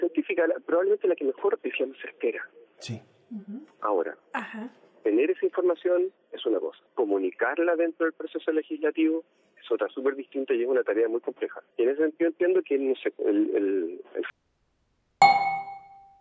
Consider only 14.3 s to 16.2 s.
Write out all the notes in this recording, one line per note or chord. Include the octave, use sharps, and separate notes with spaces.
G5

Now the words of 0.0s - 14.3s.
científica, la, probablemente la que mejor decíamos se espera. Sí. Uh -huh. Ahora, Ajá. tener esa información es una cosa. Comunicarla dentro del proceso legislativo es otra súper distinta y es una tarea muy compleja. Y en ese sentido entiendo que sé, el, el, el